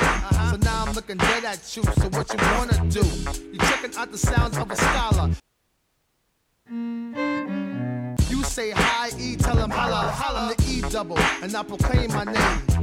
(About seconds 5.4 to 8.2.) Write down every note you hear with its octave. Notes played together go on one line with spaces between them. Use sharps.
A#3
D4 C5
G3 C#4
B2